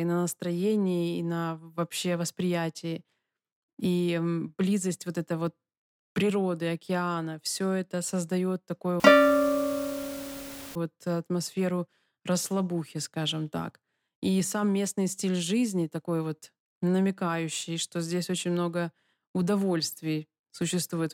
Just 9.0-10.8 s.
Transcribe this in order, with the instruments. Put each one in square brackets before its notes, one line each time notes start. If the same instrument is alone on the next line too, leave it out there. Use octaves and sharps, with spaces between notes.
[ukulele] C#4 D5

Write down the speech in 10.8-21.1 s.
вот атмосферу расслабухи, скажем так. И сам местный стиль жизни такой вот намекающий, что здесь очень много удовольствий существует